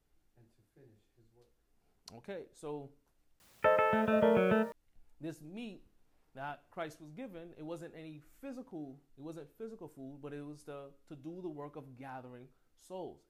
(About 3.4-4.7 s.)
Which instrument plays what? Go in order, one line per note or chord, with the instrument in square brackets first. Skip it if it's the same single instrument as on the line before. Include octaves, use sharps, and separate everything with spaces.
[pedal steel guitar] A4 [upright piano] C5 D#5
[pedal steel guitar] A4
A3
[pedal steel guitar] A3 [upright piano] D#5
[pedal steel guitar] A3 [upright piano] A#4 D5
[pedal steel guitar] F#3
A3